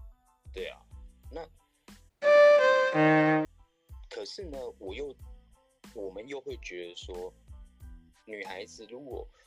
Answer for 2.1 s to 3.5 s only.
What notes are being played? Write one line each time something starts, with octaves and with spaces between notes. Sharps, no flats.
D5
C5
D#3